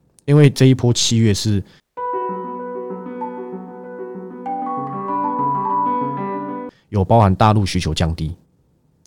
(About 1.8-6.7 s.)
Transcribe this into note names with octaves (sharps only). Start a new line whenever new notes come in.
B4 B5
F#4
F#3
B3
B4
F#4
F#3
B3
B4 A5
F#4
F#3
B3
B4
F#4
F#3
B3
D4 G5
B3 C#6
C#3
C#6
G3
D4 B5
B3 A5
C#3 B5
G3 C#6
A5
D4 B5
B3
C#3
G3
D4
B3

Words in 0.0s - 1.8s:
因为这一波七月是